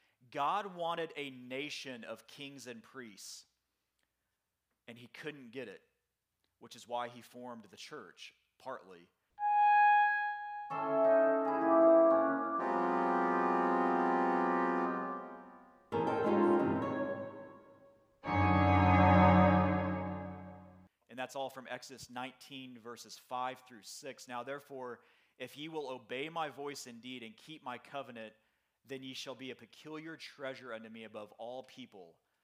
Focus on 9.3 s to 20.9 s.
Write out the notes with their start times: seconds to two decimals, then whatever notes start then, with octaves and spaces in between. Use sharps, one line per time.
9.41 G#5
10.70 C#4 A4 E5 C6
11.04 D#4
11.45 E4 G#4
11.61 A#3 G4
11.82 C5
12.10 C#4 D4
12.59 F#3 G#3 B3 C4 F4 G4
15.92 E2 B2 C#4 A4 A#4
16.07 A4 C5 D#5 G5
16.24 G#3 C#4 D#4 F4 G4 A4
16.59 G2 C3 E3
16.82 D#3 C#5
18.25 F#2 D3 D4 D#4 C#5 G#5